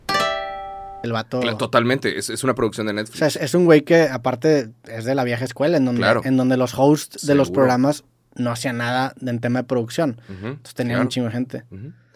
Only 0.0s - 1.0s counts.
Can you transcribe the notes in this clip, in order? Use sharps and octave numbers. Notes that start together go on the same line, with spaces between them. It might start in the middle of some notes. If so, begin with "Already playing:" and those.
G4
D5
E5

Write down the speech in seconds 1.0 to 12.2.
El vato. Claro, Totalmente, es, es una producción de O Netflix. sea, es, es un güey que aparte es de la vieja escuela, en donde, Claro. en donde los hosts de los programas no hacían nada en tema de producción. Entonces tenían claro. un chingo de gente.